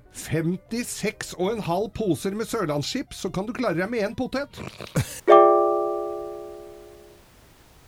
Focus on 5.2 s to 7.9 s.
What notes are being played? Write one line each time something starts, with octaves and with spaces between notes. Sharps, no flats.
F4 G#4 D5 E5 G5 D6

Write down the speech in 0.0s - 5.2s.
56,5 poser med sørlandschips, så kan du klare deg med én potet.